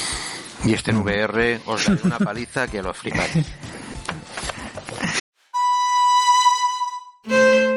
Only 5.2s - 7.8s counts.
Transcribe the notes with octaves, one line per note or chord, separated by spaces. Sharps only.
B5
A3 C5